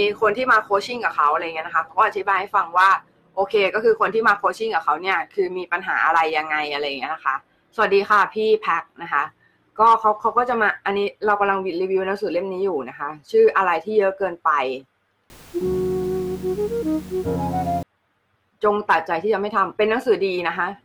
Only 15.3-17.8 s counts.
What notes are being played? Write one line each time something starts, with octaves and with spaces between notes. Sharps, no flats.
F4
D#2 C#3 F#3 F#4
F#4
G#4
A#4
D#4
F#4
F2 C#3 F3 C4 A#4
G#5
F#5
F5